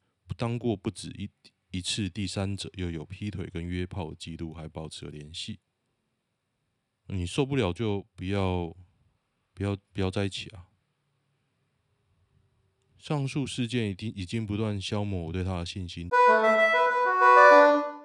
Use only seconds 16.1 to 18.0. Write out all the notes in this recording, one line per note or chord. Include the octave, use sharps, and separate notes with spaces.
B4
A3
E5
E5
B4
B4
F#4
B4
D5
D4